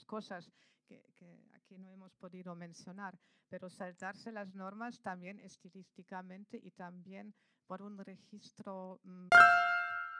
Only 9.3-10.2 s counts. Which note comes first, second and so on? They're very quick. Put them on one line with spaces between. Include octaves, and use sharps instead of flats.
F5 F6 G6 E6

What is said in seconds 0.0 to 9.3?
cosas que, que, aquí no hemos podido mencionar, pero saltarse las normas también estilísticamente y también por un registro mm,